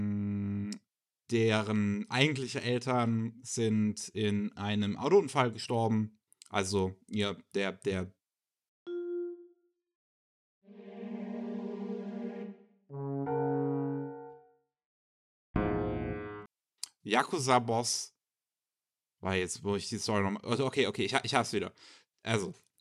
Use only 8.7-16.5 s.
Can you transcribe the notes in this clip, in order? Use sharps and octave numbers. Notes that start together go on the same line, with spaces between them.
F4
G3 G#3 A#3
C#3
C#3 A#4 F#5 A5
A#1 E2 G#2 F3